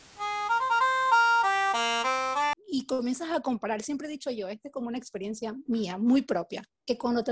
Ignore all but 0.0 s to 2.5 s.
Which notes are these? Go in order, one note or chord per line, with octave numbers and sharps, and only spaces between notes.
G#4
A#4
C5
A#4
C5
A#4
G4
A#3
C4
D4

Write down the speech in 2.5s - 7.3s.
y comienzas a comparar. Siempre he dicho yo, este es como una experiencia mía, muy propia, que cuando te